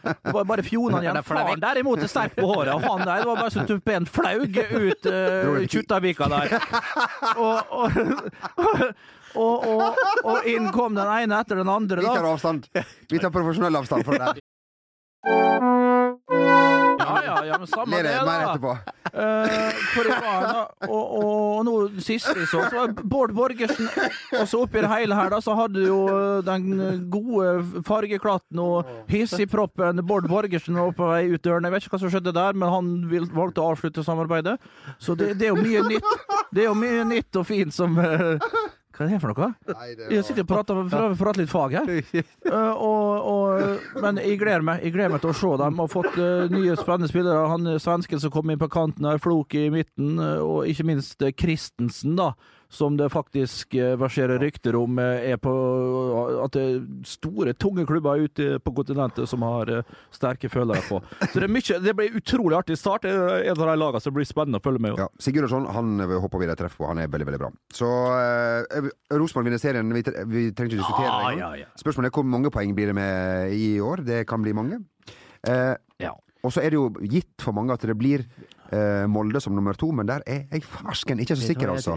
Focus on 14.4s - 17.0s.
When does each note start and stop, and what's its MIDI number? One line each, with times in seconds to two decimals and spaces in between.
15.25 15.56 54
15.25 15.56 57
15.25 15.56 61
15.25 15.56 69
15.25 15.56 79
15.60 16.08 59
16.31 16.94 52
16.31 16.94 61
16.31 16.94 71